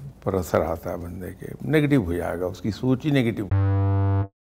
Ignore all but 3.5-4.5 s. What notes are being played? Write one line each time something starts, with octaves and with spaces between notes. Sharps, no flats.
G2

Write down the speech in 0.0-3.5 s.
پر اثر آتا ہے بندے کے نگیٹو ہو جائے گا اس کی سوچ ہی نگیٹو